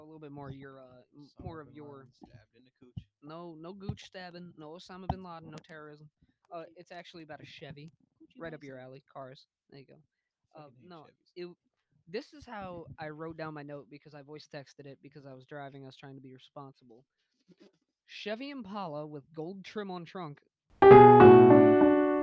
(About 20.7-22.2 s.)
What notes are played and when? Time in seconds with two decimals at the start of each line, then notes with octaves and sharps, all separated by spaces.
20.82 G4
20.90 B2 G#4
21.20 A2 F#4
21.50 D4
21.81 D4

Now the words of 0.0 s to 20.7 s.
A little bit more of your, uh, m- Osama more of bin your. Laden stabbed in the cooch. No, no gooch stabbing. No Osama bin Laden. No terrorism. Uh, it's actually about a Chevy, right up your alley. Cars. There you go. Uh, Fucking hate no, Chevys. it. This is how I wrote down my note because I voice texted it because I was driving. I was trying to be responsible. Chevy Impala with gold trim on trunk,